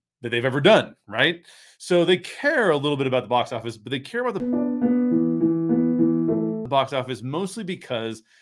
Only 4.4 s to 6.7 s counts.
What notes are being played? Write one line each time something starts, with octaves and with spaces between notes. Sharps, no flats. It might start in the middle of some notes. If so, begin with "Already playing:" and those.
Already playing: B3
D4
B3
E3
E3
B3
E3
A3